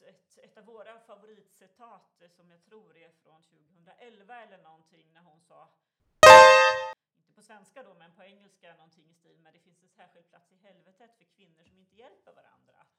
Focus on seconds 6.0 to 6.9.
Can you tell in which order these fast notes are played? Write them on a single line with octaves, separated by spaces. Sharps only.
D#5 C5 A5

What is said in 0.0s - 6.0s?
ett, ett av våra favoritcitat eh, som jag tror är från 2011 eller någonting när hon sa,